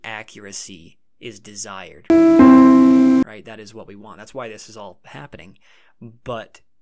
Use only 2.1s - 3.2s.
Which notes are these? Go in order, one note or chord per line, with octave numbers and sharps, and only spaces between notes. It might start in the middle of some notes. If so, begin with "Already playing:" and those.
Already playing: E4
C4